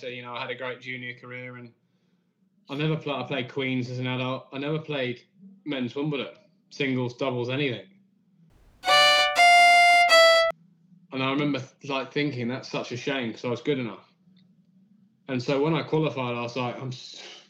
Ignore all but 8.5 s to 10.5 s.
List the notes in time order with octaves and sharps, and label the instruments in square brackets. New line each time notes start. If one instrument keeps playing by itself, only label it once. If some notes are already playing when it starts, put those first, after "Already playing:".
[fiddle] D5 F#5
F5
E5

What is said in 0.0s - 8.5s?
You know, I had a great junior career, and I never played. I played Queens as an adult. I never played men's Wimbledon, singles, doubles, anything.